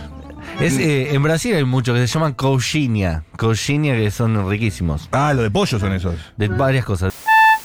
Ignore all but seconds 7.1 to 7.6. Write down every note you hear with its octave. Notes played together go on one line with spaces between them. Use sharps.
A5